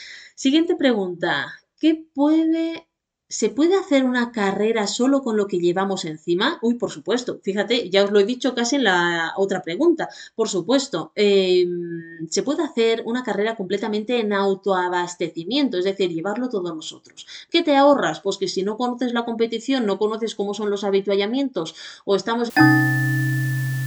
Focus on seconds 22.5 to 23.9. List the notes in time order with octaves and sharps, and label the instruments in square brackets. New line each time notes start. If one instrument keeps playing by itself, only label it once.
[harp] C3 C7 [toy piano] C#4 D#4 D#6 [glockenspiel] A6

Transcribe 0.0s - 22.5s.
Siguiente pregunta. ¿Qué puede ¿Se puede hacer una carrera solo con lo que llevamos encima? Uy, por supuesto. Fíjate, ya os lo he dicho casi en la otra pregunta. Por supuesto, em, se puede hacer una carrera completamente en autoabastecimiento, es decir, llevarlo todos nosotros. ¿Qué te ahorras? Pues que si no conoces la competición, no conoces cómo son los habituallamientos o estamos